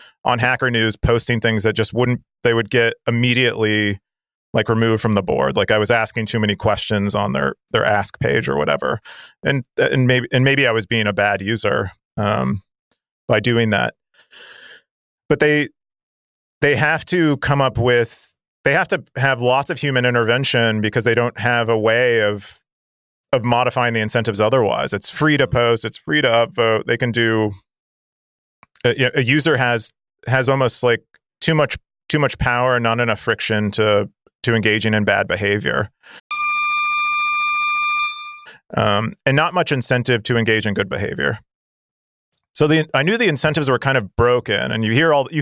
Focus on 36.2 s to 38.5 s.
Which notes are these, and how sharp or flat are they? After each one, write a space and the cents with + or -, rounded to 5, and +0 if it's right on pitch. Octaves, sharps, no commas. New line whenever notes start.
D6 +30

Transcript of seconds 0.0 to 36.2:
on Hacker News posting things that just wouldn't they would get immediately like removed from the board. Like I was asking too many questions on their their ask page or whatever, and and maybe and maybe I was being a bad user um, by doing that. But they they have to come up with they have to have lots of human intervention because they don't have a way of of modifying the incentives otherwise. It's free to post, it's free to upvote. They can do a, a user has has almost like too much too much power not enough friction to to engaging in bad behavior,